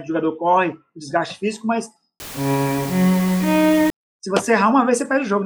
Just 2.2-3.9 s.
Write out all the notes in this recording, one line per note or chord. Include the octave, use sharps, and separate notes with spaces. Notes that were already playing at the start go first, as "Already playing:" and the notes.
C#3
F#3
D#4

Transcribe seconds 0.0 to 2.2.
O jogador corre, o desgaste físico, mas